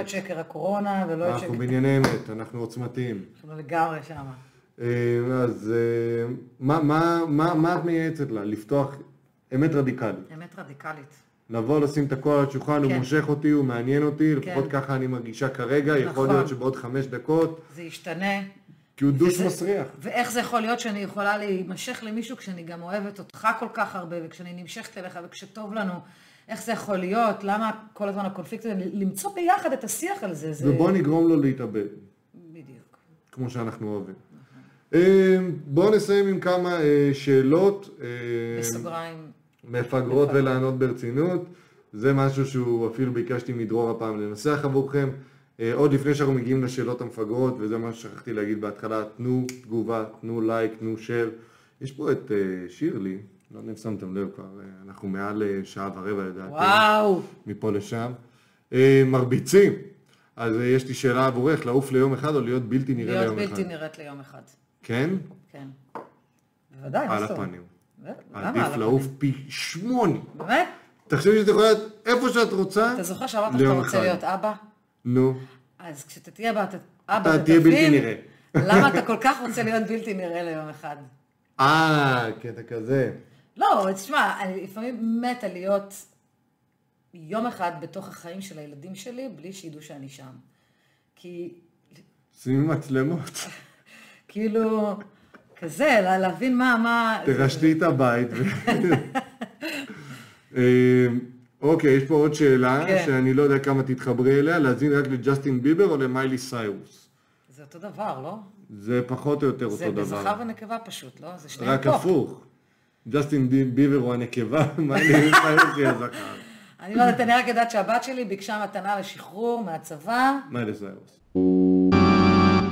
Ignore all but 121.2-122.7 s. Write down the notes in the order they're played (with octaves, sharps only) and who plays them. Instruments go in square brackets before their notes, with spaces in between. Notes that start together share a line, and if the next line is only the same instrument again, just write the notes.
[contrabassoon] F#2
[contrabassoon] F1 [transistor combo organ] F#2 G3 D6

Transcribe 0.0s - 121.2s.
את שקר הקורונה ולא את אנחנו שקר... בענייני אמת, אנחנו עוצמתיים. אנחנו לגמרי שם. אה, אז אה, מה- מה- מה מה את מייעצת לה? לפתוח אמת רדיקלית. אמת רדיקלית. לבוא, לשים את הכל על השולחן, הוא כן. מושך אותי, הוא מעניין אותי, לפחות כן. ככה אני מרגישה כרגע, יכול נכון. להיות שבעוד חמש דקות, זה ישתנה. כי הוא דוש וזה- מסריח. ואיך זה יכול להיות שאני יכולה להימשך למישהו כשאני גם אוהבת אותך כל כך הרבה, וכשאני נמשכת אליך וכשטוב לנו, איך זה יכול להיות, למה כל הזמן הקונפליקט הזה, למצוא ביחד את השיח על זה, זה... ובוא נגרום לו להתאבד, בדיוק. כמו שאנחנו אוהבים. אה, בואו נסיים עם כמה אה, שאלות. אה, בסוגריים. מפגרות ולענות ברצינות. זה משהו שהוא אפילו ביקשתי מדרור הפעם לנסח עבורכם. אה, עוד לפני שאנחנו מגיעים לשאלות המפגרות, וזה מה ששכחתי להגיד בהתחלה, תנו תגובה, תנו לייק, תנו share. יש פה את אה, שירלי, לא יודע אם שמתם לב כבר, אה, אנחנו מעל שעה ורבע לדעתי. וואו. מפה לשם. מרביצים. אז יש לי שאלה עבורך, לעוף ליום אחד או להיות בלתי נראה להיות ליום אחד? בלתי נראית ליום אחד. כן? כן. בוודאי, מה על זאת אומרת? הפנים. על עדיף? לעוף פי שמונה. באמת? תחשבי שאת יכולה להיות איפה שאת רוצה, אתה זוכר שאמרת שאתה רוצה. להיות אבא? נו. אז כשאתה תהיה אבא, אתה- אתה תהיה בלתי נראה. למה אתה כל כך רוצה להיות בלתי נראה ליום אחד. אה, קטע כזה. לא, תשמע, אני לפעמים מתה להיות יום אחד בתוך החיים של הילדים שלי, בלי שידעו שאני שם. כי, שימי מצלמות. כאילו, כזה, לה- להבין מה, מה... הרסתי את הבית. אה, אוקיי, יש פה עוד שאלה, כן. שאני לא יודע כמה תתחברי אליה, להאזין רק לג'סטין ביבר או למיילי סיירוס? זה אותו דבר, לא? זה פחות או יותר זה אותו בזכר דבר. ונקבה פשוט, לא? זה שניהם רק פה. הפוך. ג'סטין ביבר הוא הנקבה, מיילי סיירוס היא הזכר. אני לא יודעת, אני רק יודעת שהבת שלי ביקשה מתנה לשחרור מהצבא. מיילי סיירוס.